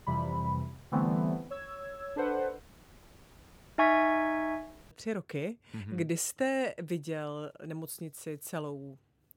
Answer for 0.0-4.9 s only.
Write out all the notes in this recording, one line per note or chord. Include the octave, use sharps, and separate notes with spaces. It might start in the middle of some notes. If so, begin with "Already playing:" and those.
F2 C3 E3 G3 B5
D3 E3 G3 A3 B3 C4
C#5 E6 G#6
D4 A4 B4 C5 F#5
D#4 E5 G#5 C#6 G#6 B6